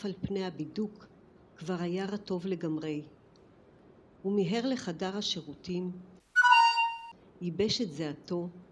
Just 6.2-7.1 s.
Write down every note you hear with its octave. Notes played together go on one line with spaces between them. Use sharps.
F#6
B5
A#5